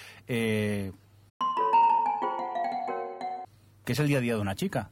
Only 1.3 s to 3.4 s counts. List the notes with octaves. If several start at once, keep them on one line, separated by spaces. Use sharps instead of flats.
C6
F4 A4 C#5 B5
A#5
A#5
A5
G#5
F4 G#4 C5 G5
F#5
F5
G5
F#5
F#4 A#4 C#5 G5
F#5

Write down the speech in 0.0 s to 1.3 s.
eh,